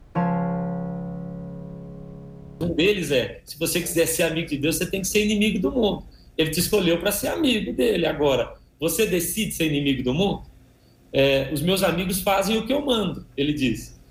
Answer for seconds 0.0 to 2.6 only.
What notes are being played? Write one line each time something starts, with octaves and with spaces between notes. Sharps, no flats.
C#2 F3 C#5 F5 A5 G#6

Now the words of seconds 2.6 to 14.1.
Um deles é: se você quiser ser amigo de Deus, você tem que ser inimigo do mundo. Ele te escolheu para ser amigo dele. Agora, você decide ser inimigo do mundo? É, os meus amigos fazem o que eu mando, ele diz.